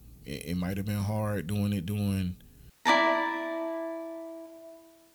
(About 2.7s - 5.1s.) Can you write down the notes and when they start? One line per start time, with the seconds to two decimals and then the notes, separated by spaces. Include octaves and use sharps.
2.85 E4 D5 A5 A#5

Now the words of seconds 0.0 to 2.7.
it, it might have been hard doing it during,